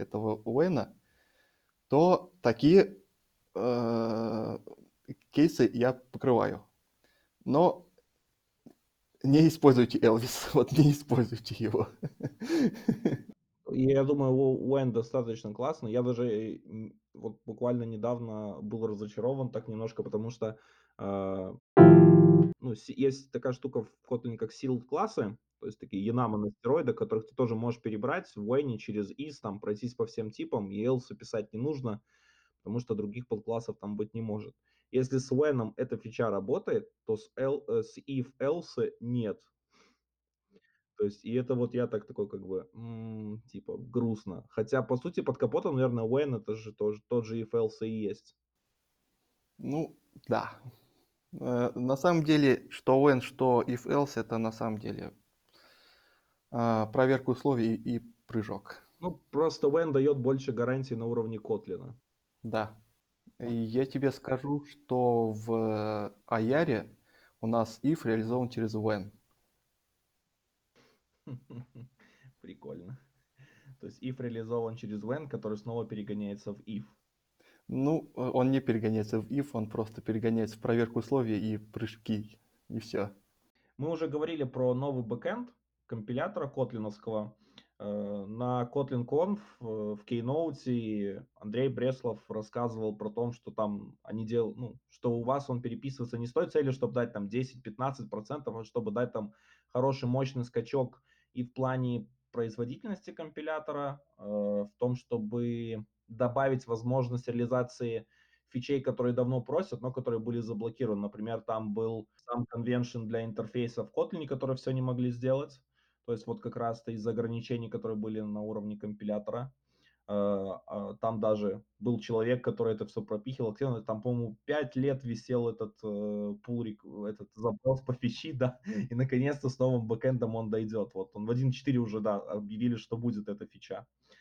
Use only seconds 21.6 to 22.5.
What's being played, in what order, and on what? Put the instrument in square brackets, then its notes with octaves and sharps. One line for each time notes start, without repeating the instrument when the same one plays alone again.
[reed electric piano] A2 D#3 F3 E4 F4 G4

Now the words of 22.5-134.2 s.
ну, есть такая штука в Kotlin, как sealed классы, то есть такие Янамы на стероидах, которых ты тоже можешь перебрать в Уэне через is, там пройтись по всем типам, и else писать не нужно потому что других подклассов там быть не может. Если с when эта фича работает, то с, L, э, с if else нет. То есть, и это вот я так такой как бы, м-м, типа, грустно. Хотя, по сути, под капотом, наверное, when это же тоже, тот же if else и есть. Ну, да. Э, на самом деле, что when, что if else, это на самом деле э, проверка условий и прыжок. Ну, просто when дает больше гарантий на уровне Котлина. Да. И я тебе скажу, что в Аяре у нас if реализован через when. Прикольно. То есть if реализован через when, который снова перегоняется в if. Ну, он не перегоняется в if, он просто перегоняется в проверку условий и прыжки, и все. Мы уже говорили про новый бэкэнд компилятора котлиновского. Э, на Kotlin Conf э, в Keynote Андрей Бреслов рассказывал про то, что там они делают, ну, что у вас он переписывается не с той целью, чтобы дать там 10-15%, а чтобы дать там хороший мощный скачок и в плане производительности компилятора, э, в том, чтобы добавить возможность реализации фичей, которые давно просят, но которые были заблокированы. Например, там был сам конвеншн для интерфейса в Kotlin, который все не могли сделать. То есть вот как раз-то из ограничений, которые были на уровне компилятора. Э, а, там даже был человек, который это все пропихивал. Там, по-моему, 5 лет висел этот э, пулрик, этот запрос по фичи, да, и наконец-то с новым бэкэндом он дойдет. Вот он в 1.4 уже, да, объявили, что будет эта фича.